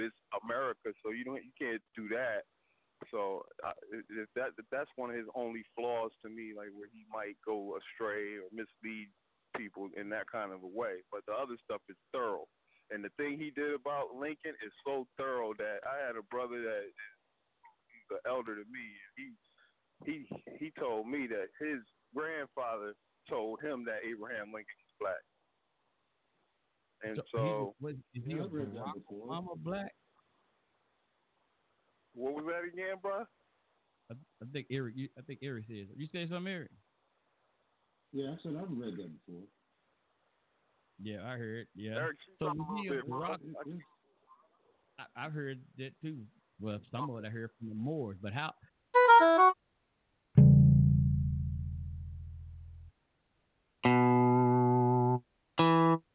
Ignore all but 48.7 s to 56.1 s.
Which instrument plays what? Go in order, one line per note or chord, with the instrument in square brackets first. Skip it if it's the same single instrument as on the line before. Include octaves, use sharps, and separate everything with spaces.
[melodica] B4
A#4
E4
F#4
[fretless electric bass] E1 C#3 E3 G3
[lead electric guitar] B2
E3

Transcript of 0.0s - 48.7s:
It's America, so you don't you can't do that. So uh, if that if that's one of his only flaws to me, like where he might go astray or mislead people in that kind of a way. But the other stuff is thorough. And the thing he did about Lincoln is so thorough that I had a brother that is he's the elder to me. And he he he told me that his grandfather told him that Abraham Lincoln was black. And so, he, was, is he Yeah, a I've read that Barack before. Obama black? what was that again, bro? I, I think Eric. You, I think Eric says. You say something, Eric? Yeah, I said I've read that before. Yeah, I heard. Yeah. Eric, so talk was he a bit. Barack I, I've heard that too. Well, some of it I heard from the Moors, but how?